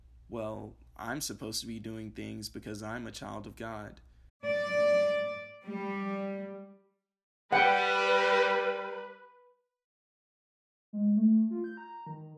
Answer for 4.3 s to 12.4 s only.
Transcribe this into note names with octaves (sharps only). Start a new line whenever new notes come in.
D5
G3
G3 B4 F#5 G5
G#3
A3
F4
G6
A#5
D#3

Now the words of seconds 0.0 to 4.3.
well, I'm supposed to be doing things because I'm a child of God.